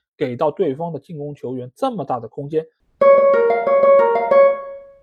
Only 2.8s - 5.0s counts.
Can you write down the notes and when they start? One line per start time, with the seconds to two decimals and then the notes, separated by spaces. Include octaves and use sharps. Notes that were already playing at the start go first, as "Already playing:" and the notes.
3.01 C#5
3.18 C#5
3.33 A#4
3.50 F5
3.67 C#5
3.83 C#5
3.99 A#4
4.15 F5
4.31 C#5